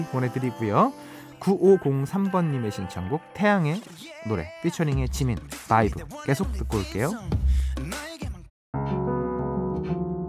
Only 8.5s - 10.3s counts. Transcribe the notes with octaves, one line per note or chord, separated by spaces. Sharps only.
C#2
F#3
B3
C#3
C#2
F#3
D#2
F3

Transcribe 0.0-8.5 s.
보내드리고요. 9503번님의 신청곡 태양의 노래 피처링의 지민 VIBE 계속 듣고 올게요.